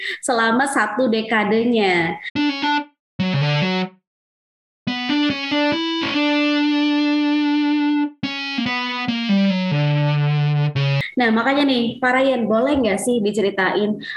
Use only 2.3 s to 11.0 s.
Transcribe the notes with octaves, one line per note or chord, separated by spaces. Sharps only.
D4
C#4
D4
F#3
C#3
D3
F#3
B3
D4
C#4
D4
E4
C#4
D4
C#4
A#3
B3
A#3
G3
F#3
D3
C#3